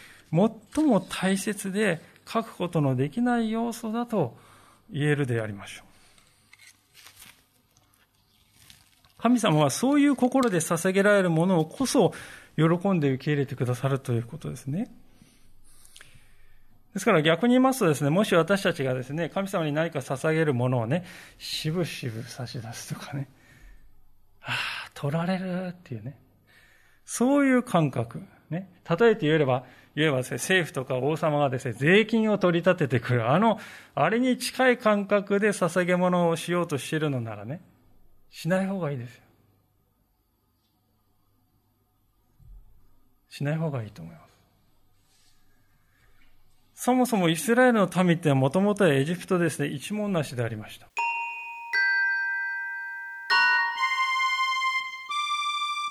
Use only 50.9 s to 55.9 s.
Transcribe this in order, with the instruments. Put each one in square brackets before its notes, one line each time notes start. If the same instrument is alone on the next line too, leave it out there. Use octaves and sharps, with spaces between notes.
[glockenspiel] A#5 D#7
G6 B6
A#5 B5 C#6 F#6 A#6
[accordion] C6
D6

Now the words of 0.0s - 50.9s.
最も大切で書くことのできない要素だと言えるでありましょう。神様はそういう心で捧げられるものをこそ喜んで受け入れてくださるということですね。ですから逆に言いますとですね、もし私たちがですね、神様に何か捧げるものをね、しぶしぶ差し出すとかね、ああ、取られるっていうね、そういう感覚。ね。例えて言えば、言えばですね、政府とか王様がですね、税金を取り立ててくる、あの、あれに近い感覚で捧げ物をしようとしているのならね、しない方がいいですよ。しない方がいいと思います。そもそもイスラエルの民ってもともとはエジプトですね、一文なしでありました。